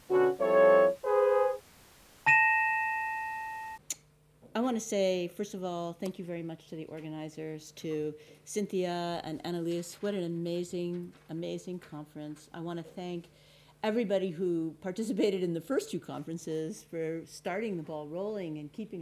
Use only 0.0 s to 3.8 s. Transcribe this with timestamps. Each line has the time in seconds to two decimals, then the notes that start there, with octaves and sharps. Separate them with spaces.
0.10 B2 D3 B3 C#4 F#4
0.40 F3 G3 C4 E4 A4 C#5
1.05 G#4 B4 C5
2.26 A5 A#6 D#7 E7